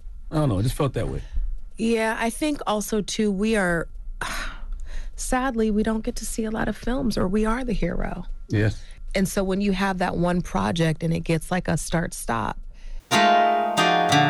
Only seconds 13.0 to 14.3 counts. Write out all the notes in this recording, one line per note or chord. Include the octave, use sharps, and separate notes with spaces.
G#3 A3 D#4 F4 A#4
F3 D#4 F#4 G#4 D5
A#2 D3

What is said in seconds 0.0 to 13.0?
I don't know. It just felt that way. Yeah, I think also too we are sadly we don't get to see a lot of films or we are the hero. Yes. And so when you have that one project and it gets like a start stop,